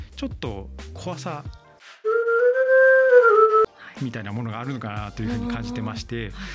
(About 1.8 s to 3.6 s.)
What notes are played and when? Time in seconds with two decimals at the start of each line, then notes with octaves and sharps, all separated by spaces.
2.05 A4
2.12 A#4
2.26 A#4
2.39 B4
2.53 C5
2.66 C5
3.10 B4
3.21 A#4
3.29 G#4
3.35 A4
3.49 A4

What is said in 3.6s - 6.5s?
みたいなものがあるのかなというふうに感じてまして